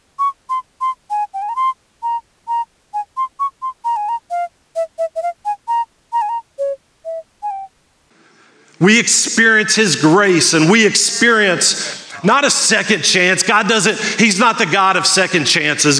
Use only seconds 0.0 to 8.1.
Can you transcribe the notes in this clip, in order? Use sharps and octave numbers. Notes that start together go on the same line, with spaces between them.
C#6
C6
C6
G#5
G5
G#5
A#5
C6
A#5
A#5
G#5
C6
C#6
C6
A#5
G#5
A#5
F5
E5
E5
E5
F5
G#5
A#5
A#5
G#5
A#5
C#5
E5
G#5
G5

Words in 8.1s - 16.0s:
we experience his grace and we experience not a second chance. God doesn't, He's not the God of second chances.